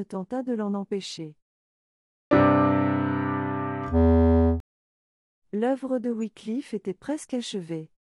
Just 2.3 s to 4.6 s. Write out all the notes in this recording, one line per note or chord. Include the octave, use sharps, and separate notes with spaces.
G2 C3 D4
E2